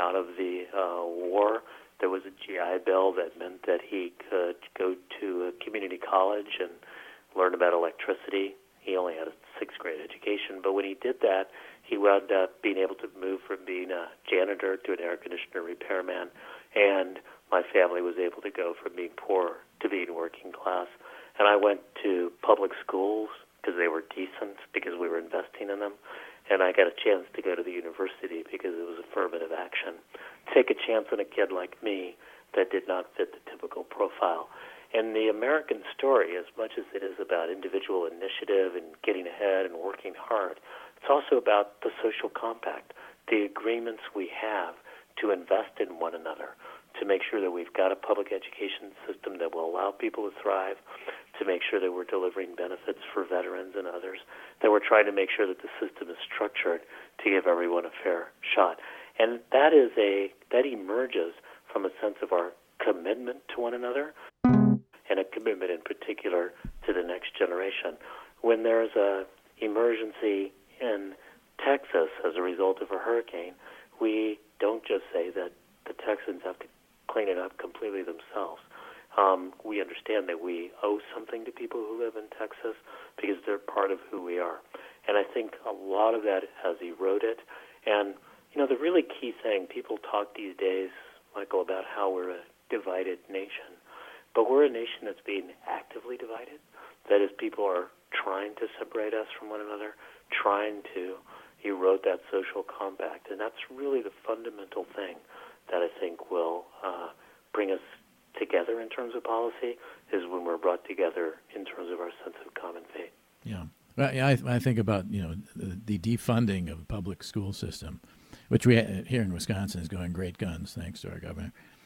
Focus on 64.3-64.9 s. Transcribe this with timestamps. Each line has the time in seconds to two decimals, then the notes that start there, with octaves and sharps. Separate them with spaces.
64.44 B3
64.49 C3
64.53 G#3